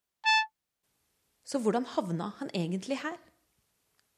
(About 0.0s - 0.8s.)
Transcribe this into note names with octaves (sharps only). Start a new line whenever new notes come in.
A5